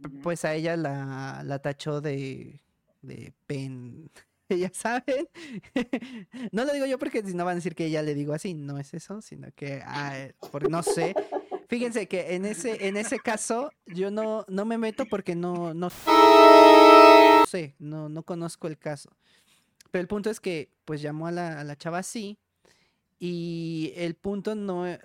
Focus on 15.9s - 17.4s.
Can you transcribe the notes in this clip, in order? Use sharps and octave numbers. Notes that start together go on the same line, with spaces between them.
D#4 E4 G#4 A4 D#5 E5